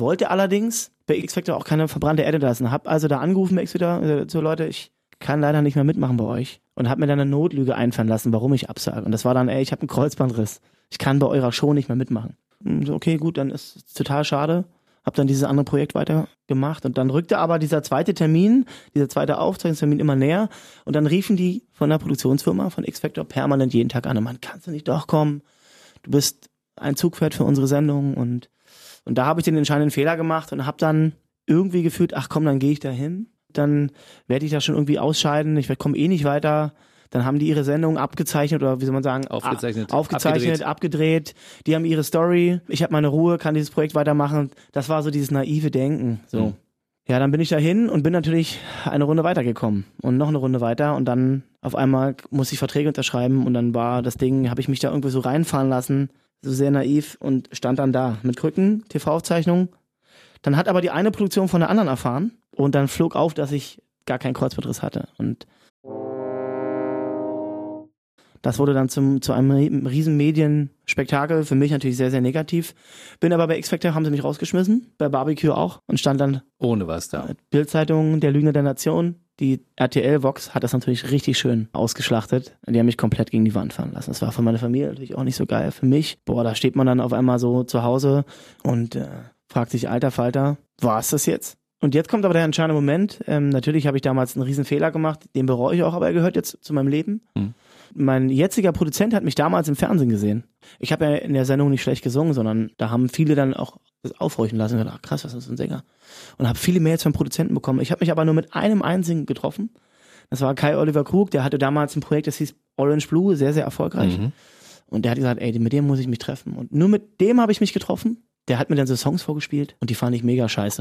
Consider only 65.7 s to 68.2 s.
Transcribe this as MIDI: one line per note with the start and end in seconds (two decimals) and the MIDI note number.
65.87 66.13 45
65.87 67.51 48
66.16 67.81 44
66.16 67.81 47
66.16 67.81 63